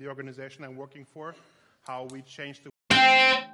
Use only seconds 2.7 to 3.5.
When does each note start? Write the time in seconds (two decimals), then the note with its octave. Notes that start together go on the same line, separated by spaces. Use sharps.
2.91 C4 G5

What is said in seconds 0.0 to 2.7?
the organization I'm working for, how we changed the